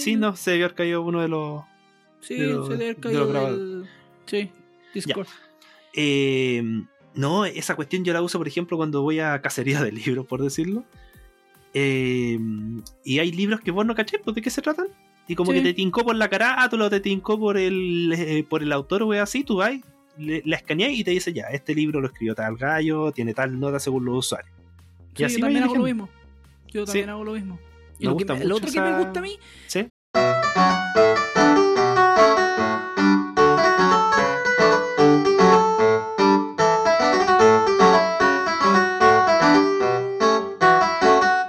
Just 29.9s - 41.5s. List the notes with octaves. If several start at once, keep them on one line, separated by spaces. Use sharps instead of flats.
B2 E5
D5
F#3 C#4
F#5
A2 E5
D5
E3 B3 D4 A4
G4
B2 G4
F#4
A3 C#4 E4
F#4
A2
G3 D4
D3 F#4
E4
F#4
F#3 C#4
A4
C#5
C#3 B4
B4
E3 A3 D4
B4
D3 G4
G4
F#3 A3 C#4
A4
A2
G3 D4
E3 A4
E4
B3 D4
F#4
G4
F#4
A2 A4
G4
F#3 A3 C#4
E4
C#3 F#4
E4
G3 C#4
F#4
A2 F#4
E4
E3 B3 D4
G4
B2
A3 C#4
E3 F#4
E4
A3 C#4 F#4
F#4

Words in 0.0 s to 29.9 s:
Sí, no, se haber caído uno de los. Sí, de lo- se debe haber de caído lo grabado. del- Sí, Discord. Eh, no, esa cuestión yo la uso, por ejemplo, cuando voy a cacería de libros, por decirlo. Eh, y hay libros que vos no caché, pues, ¿de qué se tratan? Y como Sí. que te tincó por la carátula o te tincó por el, eh, por el autor o así, tú vas, le- la escaneás y te dice ya, este libro lo escribió tal gallo, tiene tal nota según los usuarios. Y Sí, así yo también hago lo mismo. Yo Sí. también hago lo mismo. Y Me lo, que me- lo otro que me gusta a mí, ¿Sí?